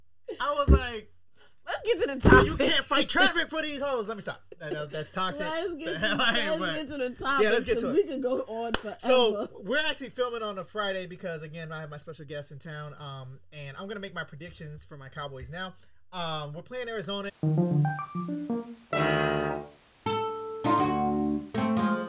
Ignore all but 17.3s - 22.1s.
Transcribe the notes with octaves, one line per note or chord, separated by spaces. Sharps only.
D#3
F3
D3
G5
D6
F3
D4
A#3
D2 D#3 G3 E5
A4
D4 D#4 F4
D2 F#4
A3 C4
F3 G#3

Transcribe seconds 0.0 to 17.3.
I was like, Let's get to the topic. You can't fight traffic for these hoes. Let me stop. That, that- that's toxic. Let's get to, let's but- get to the topic Yeah, let's get to because it. we could go on forever. So we're actually filming on a Friday because again I have my special guest in town, um, and I'm gonna make my predictions for my Cowboys now. Um, we're playing Arizona.